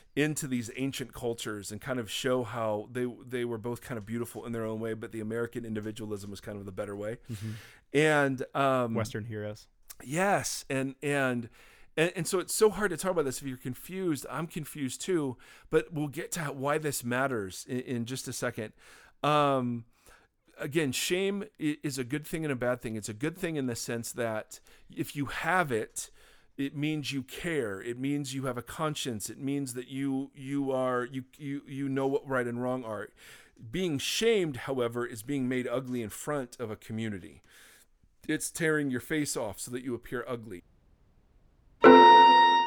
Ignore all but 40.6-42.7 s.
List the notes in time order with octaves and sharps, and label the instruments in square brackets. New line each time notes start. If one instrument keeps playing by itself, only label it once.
[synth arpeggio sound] C4 F4 C#5 [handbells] A4 B4 [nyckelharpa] A#5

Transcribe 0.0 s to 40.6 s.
into these ancient cultures and kind of show how they they were both kind of beautiful in their own way, but the American individualism was kind of the better way. And um, Western heroes. Yes, and and and, and so it's so hard to talk about this if you're confused. I'm confused too, but we'll get to how, why this matters in, in just a second. Um, again, shame is a good thing and a bad thing. It's a good thing in the sense that if you have it, it means you care. It means you have a conscience. It means that you you are you you you know what right and wrong are. Being shamed, however, is being made ugly in front of a community it's tearing your face off so that you appear ugly.